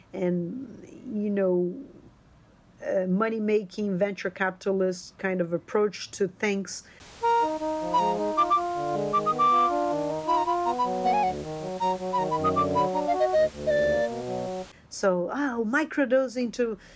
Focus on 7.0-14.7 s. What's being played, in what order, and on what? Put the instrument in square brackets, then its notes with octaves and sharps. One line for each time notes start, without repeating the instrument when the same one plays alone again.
[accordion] A#4 [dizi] A#5
[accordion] D#4
D#4
F3
[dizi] B5
[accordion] G#3 [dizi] A#5
[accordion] D#4
[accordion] F4 [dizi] D6
[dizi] D6
[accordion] F4
D3
G#3
[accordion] D#3 [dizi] D6
[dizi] D#6
[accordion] B3
[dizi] D6
[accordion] F4
D4
D#3
D#4
[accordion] F4 [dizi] B5
[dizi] A#5
[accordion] F4 [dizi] B5
[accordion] B3 [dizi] A#5
[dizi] B5
[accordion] F#3
[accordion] A#3 [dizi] F#5
[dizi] G#5
[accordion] D2 [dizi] F#5
[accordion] D#3
F#3
[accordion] F#3 [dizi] A#5
[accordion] F#3
[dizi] B5
[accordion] D#3 [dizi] A#5
[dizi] B5
[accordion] F#2
[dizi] D#6
[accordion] D3 [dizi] D6
[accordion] F#3 [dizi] B5
[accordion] D4 [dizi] A#5
[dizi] F5
[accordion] F#4
[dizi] D#5
[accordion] D2 [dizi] D#5
[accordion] D2
[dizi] D#5
[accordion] D#2 [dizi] D5
[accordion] A#3
B2
F#3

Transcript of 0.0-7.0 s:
and you know money making venture capitalist kind of approach to things.